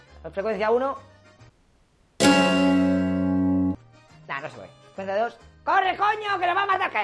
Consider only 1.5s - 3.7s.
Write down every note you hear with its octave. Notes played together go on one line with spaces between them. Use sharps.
F#2 C#4 C5 E5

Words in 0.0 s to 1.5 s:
frecuencia 1,